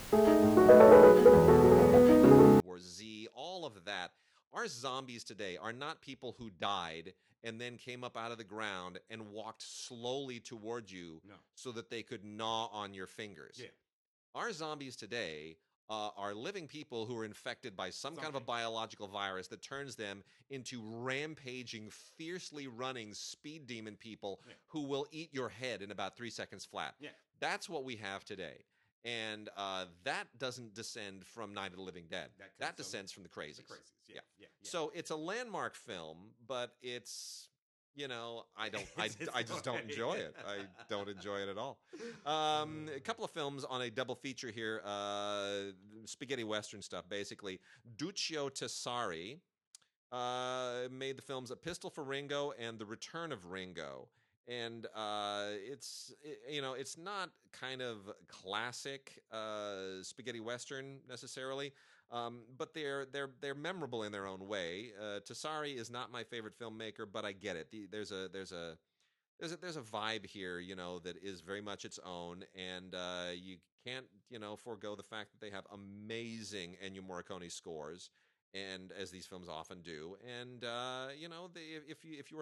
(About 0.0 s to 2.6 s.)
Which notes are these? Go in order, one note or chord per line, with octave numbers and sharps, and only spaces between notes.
A3 G#4
D#4
A2
F#3 F#4
B4 D#5
A3
A4 C#5
D#4 G#4 B4
F#3 G#4 B4
B3
G#4 B4
E2
B2 F#4 A4
F#3
G#4
B3
B3
D#4
C#3 F#4
G#4
G#3 F#4 A4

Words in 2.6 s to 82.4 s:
War Z, all of that. Our zombies today are not people who died and then came up out of the ground and walked slowly toward you No. so that they could gnaw on your fingers. Yeah. Our zombies today uh, are living people who are infected by some kind of a biological virus that turns them into rampaging, fiercely running speed demon people Yeah. who will eat your head in about three seconds flat. Yeah. That's what we have today. And uh, that doesn't descend from Night of the Living Dead. That That, descends from the crazies. The crazies. Yeah. Yeah. Yeah. yeah. So it's a landmark film, but it's you know I don't I, I just don't enjoy it. I don't enjoy it at all. Um, a couple of films on a double feature here, uh, spaghetti western stuff basically. Duccio Tessari, uh, made the films A Pistol for Ringo and The Return of Ringo. And uh, it's it- you know it's not kind of classic uh, spaghetti western necessarily, um, but they're they're they're memorable in their own way. Uh, Tessari is not my favorite filmmaker, but I get it. The, there's a there's a there's a there's a vibe here, you know, that is very much its own, and uh, you can't you know forego the fact that they have amazing Ennio Morricone scores, and as these films often do, and uh, you know, they, if you if you're